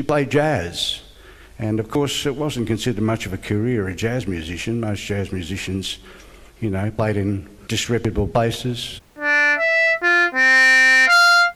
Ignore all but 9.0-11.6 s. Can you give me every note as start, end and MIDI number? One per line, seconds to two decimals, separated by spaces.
9.18 9.53 62
9.58 9.93 76
10.03 10.25 65
10.35 11.07 60
11.08 11.45 77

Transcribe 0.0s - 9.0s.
play jazz. And of course, it wasn't considered much of a career, a jazz musician. Most jazz musicians, you know, played in disreputable places,